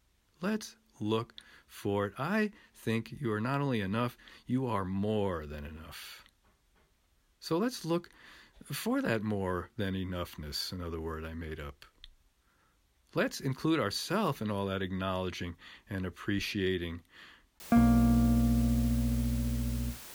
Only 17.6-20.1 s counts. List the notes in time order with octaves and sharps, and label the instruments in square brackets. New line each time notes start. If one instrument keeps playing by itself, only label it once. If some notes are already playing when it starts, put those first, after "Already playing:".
[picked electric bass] B1 A#3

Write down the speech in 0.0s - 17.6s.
Let's look for it. I think you are not only enough, you are more than enough. So let's look for that more than enoughness, another word I made up. Let's include ourselves in all that acknowledging and appreciating,